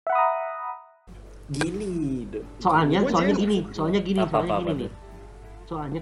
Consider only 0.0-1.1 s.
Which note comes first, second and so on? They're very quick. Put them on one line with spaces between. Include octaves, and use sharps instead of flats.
E5 F#5 B5 D#6 A#5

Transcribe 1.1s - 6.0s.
Gini dong soalnya Gua soalnya gini soalnya gini Apa, soalnya apa, gini apa nih. Soalnya